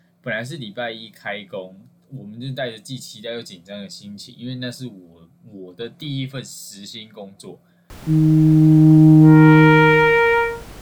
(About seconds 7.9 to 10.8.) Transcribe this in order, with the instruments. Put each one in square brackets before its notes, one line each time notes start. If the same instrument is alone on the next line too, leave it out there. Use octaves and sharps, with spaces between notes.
[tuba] D#3
[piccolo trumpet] A#4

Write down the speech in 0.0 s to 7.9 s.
本来是礼拜一开工，我们就带着既期待又紧张的心情，因为那是我我的第一份实薪工作。